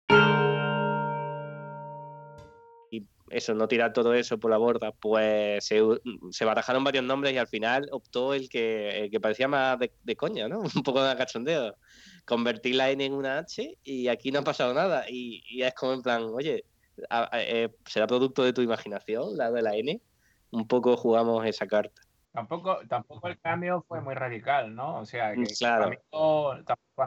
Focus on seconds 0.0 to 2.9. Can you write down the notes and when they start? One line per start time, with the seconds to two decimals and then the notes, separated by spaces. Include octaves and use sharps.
0.10 D3 G#3 A4 A#4 C5 F6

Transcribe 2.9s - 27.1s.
eso, no tirar todo eso por la borda, pues se, barajaron varios nombres y al final optó el que, que parecía más de, coña, ¿no? Un poco de cachondeo. Convertir la N en una H y aquí no ha pasado nada. Y, es como en plan, oye, eh, ¿será producto de tu imaginación la de la N? Un poco jugamos esa carta. Tampoco, tampoco el cambio fue muy radical, ¿no? O sea, que claro. amigo,